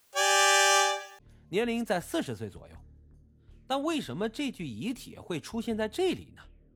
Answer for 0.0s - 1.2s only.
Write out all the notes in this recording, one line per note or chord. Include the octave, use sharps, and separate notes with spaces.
G4 D5 G#5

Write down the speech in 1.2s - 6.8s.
年龄在四十岁左右。但为什么这具遗体会出现在这里呢？